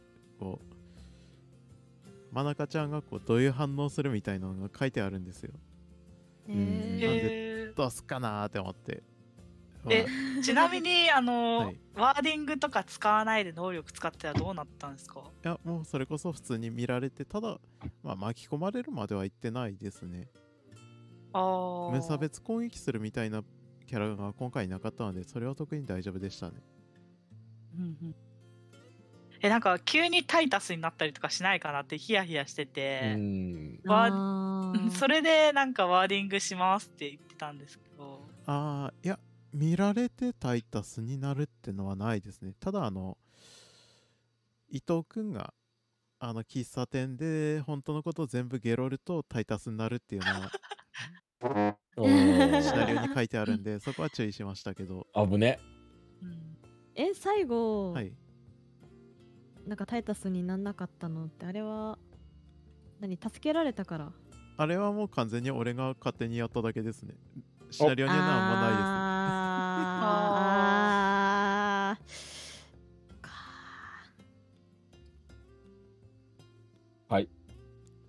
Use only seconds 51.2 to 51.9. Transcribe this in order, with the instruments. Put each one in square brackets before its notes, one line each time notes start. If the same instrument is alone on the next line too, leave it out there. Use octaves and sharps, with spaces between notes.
[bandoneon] B2
C#3
G#2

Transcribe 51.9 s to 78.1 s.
シナリオに書いてあるんでそこは注意しましたけど。危ね。うん。え最後、はいなんかタイタスになんなかったのってあれは何助けられたから？あれはもう完全に俺が勝手にやっただけですねシナリオには何もないですあーあーかはい。